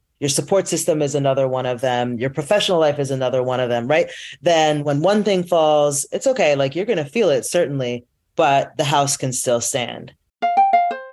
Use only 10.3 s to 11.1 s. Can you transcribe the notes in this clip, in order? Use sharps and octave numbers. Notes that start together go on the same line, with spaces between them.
F5
G5
F5
C5